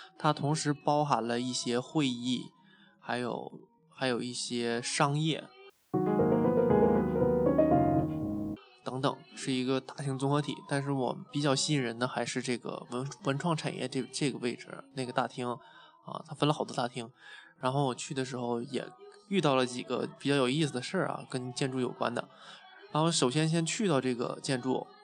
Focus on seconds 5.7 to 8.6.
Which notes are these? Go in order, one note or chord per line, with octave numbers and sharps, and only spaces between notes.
D#3 F#3 F#4
G#3 G#4
G#1 A#3 A#4
A#3 A#4
F3 B3 B4
A#3 A#4
D#2 G#3 G#4
A#3 A#4
F#3 B3 B4
A#4
D#2 B3 B4
D#3 C#4 C#5
D#4 D#5
F#1 F4 F5
D#3
G#1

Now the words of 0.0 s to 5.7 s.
它同时包含了一些会议，还有还有一些商业